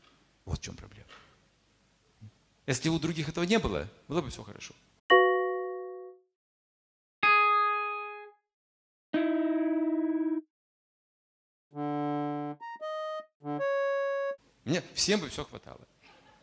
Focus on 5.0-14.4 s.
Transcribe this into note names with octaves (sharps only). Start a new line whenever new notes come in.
F#4 B4 F5 C#6 A#6 F#7
G#4
D#4 E4
D3
A#5
D#5
D3
C#5